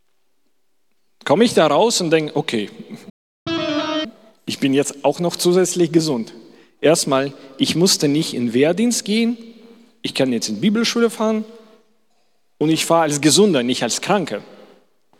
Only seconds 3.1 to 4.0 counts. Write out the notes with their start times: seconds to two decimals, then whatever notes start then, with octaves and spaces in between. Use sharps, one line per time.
3.47 E4
3.58 D#4
3.69 D4
3.78 D#4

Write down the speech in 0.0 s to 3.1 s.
Komme ich da raus und denke, okay,